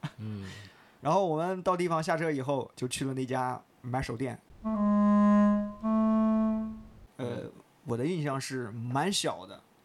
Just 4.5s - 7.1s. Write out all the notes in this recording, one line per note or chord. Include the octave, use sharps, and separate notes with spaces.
A3
G#3
A3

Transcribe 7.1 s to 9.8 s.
呃，我的印象是蛮小的，